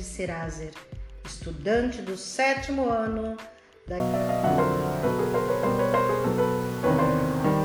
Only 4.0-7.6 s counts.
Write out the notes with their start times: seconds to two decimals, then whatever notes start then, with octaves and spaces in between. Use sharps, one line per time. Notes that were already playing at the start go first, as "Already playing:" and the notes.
Already playing: B2 F#3 D#5 F5
4.14 D5 E5
4.29 D#5 F5
4.43 F2 D3 F#3 E5 F#5
4.58 A#4 C5
5.03 B2 F#3 A4 B4
5.18 G#4 A#4
5.34 A#4 C5
5.48 B4 C#5
5.63 B2 G3 A#4 C5
5.79 B4 C#5
5.93 A#4 C5
6.09 G#4
6.24 B2 F#3 A4
6.38 A4 B4
6.83 E2 C3 D#3 B4 C#5
6.98 C5 D5
7.44 D#3 G3